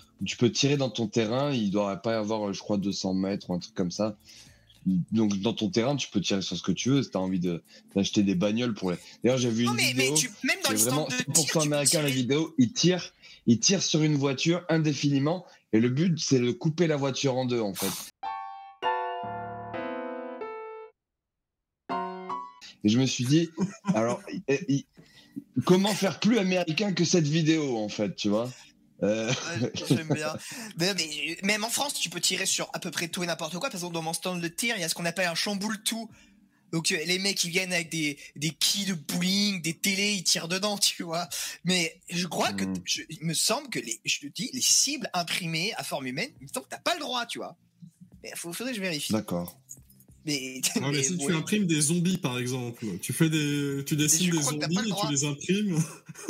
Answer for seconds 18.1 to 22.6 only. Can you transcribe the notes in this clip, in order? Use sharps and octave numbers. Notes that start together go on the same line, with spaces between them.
G5 A5 C#6
F#4 B4 F5 A5 F7
D1
B3 C4 E4
A4
F#3 F5 A#5 C6
B5 C#6